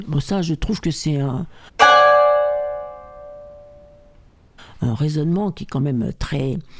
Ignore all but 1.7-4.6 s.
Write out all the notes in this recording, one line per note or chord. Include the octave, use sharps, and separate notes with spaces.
C5 D5 F#5 G#5